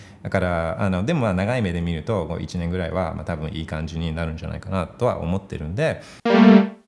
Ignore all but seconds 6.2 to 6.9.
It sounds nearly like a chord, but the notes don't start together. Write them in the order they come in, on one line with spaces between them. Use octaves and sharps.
A#3 G3 A3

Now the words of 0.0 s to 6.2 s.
だからあのでもまあ長い目で見るとこう1年ぐらいはまあ多分いい感じになるんじゃないかなとは思ってるんで